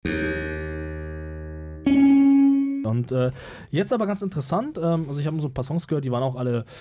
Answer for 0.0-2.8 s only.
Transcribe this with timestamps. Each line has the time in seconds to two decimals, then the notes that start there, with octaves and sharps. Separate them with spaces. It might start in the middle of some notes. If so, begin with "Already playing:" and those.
0.05 D#2
1.86 C#4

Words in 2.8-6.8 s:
Und äh, jetzt aber ganz interessant, ähm, also ich habe so ein paar Songs gehört, die waren auch alle,